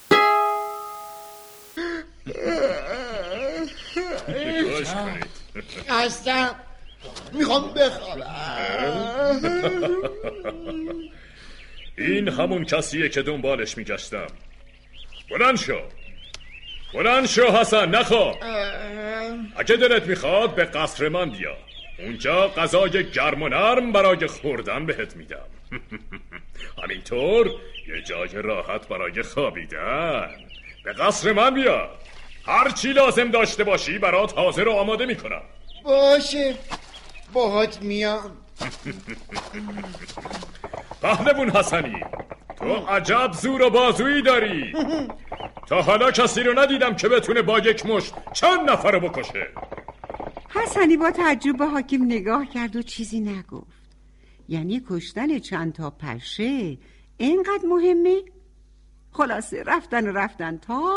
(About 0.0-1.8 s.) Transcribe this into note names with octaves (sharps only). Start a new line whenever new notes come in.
G#4 E5 G#5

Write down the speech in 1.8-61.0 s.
هستم. می‌خوام بخوام. این همون کسیه که دنبالش میگشتم. بلند شو. بلند شو حسن نخواب اگه دلت می‌خواد به قصر من بیا. اونجا غذای گرم و نرم برای خوردن بهت میدم. همینطور یه جای راحت برای خوابیدن. به قصر من بیا. هر چی لازم داشته باشی برات حاضر و آماده می‌کنم. باشه. باهات میام. پهلوون حسنی. تو عجب زور و بازویی داری. تا حالا کسی رو ندیدم که بتونه با یک مشت چند نفر رو بکشه. حسنی با تعجب به حاکم نگاه کرد و چیزی نگفت. یعنی کشتن چند تا پشه اینقدر مهمه؟ خلاصه رفتن و رفتن تا